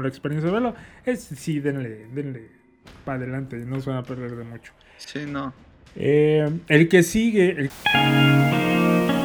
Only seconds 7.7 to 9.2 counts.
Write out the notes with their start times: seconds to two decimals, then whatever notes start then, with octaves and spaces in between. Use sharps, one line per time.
7.86 G#5
7.94 C#3 A#3 D#4 F5
8.52 F3 A#3 D#4
9.09 C#4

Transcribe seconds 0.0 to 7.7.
la experiencia de verlo. Ese sí, denle, denle para adelante, no se van a perder de mucho. Sí, no. Eh, el que sigue, el